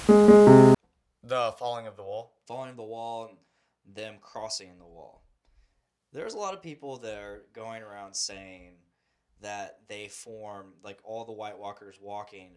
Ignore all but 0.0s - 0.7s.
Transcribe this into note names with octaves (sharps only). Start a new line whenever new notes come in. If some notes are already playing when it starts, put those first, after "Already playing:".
G#3
G#3
C3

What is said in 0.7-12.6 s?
The falling of the wall. falling of the wall and them crossing the wall. There's a lot of people that are going around saying that they form like all the White Walkers walking.